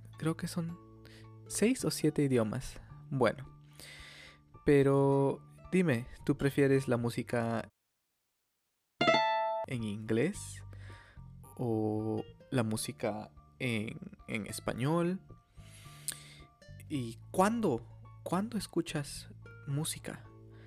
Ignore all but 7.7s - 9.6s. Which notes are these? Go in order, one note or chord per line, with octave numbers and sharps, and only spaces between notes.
F5
E5
A5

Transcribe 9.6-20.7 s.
en inglés o la música en, en español? ¿Y cuándo? ¿Cuándo escuchas música?